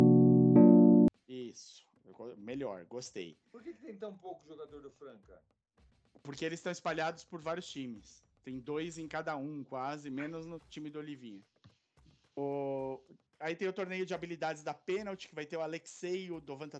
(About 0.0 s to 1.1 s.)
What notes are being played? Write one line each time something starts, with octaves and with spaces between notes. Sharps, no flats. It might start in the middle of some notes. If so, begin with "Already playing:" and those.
Already playing: C3 F3 A#3 D4 F#4
F#3 A#3 D4 F4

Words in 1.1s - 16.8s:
Isso. Melhor, gostei. Por que, que tem tão pouco jogador do Franca? Porque eles estão espalhados por vários times. Tem dois em cada um, quase, menos no time do Olivinha. O... Aí tem o torneio de habilidades da pênalti, que vai ter o Alexei, o Dovanta